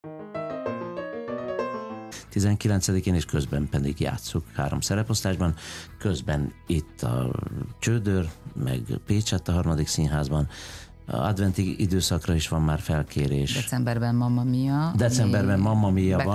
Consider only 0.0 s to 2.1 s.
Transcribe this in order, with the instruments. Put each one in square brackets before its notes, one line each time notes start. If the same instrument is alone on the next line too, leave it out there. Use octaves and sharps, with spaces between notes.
[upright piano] D#3
G#3
D#3 E5
C4 D#5
A#2 C5
F3
D#4 C#5
A#3
B2 D5
D#5
F#3
C#5
B2 C5
A3
A2